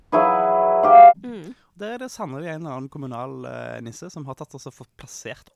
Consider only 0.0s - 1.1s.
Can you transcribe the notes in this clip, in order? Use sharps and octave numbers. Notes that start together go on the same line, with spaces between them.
F#3 E4 G#4 B4
G4 F5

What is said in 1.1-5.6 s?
Mm. Der er det sannelig en eller annen kommunal eh, nisse som har tatt fått plassert